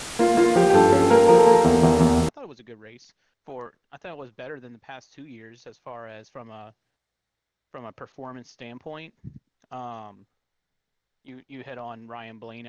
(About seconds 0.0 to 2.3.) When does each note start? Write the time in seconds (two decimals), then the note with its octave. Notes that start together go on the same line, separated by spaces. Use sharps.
0.19 A#3 F4
0.37 A#3 F4
0.56 F3 G4
0.70 G4
0.74 G2 A4
0.92 C#4 A4
1.10 A#3 A#4
1.28 F3 A#4
1.37 A4
1.46 A#3 A#4
1.65 E2
1.83 E2
2.01 E2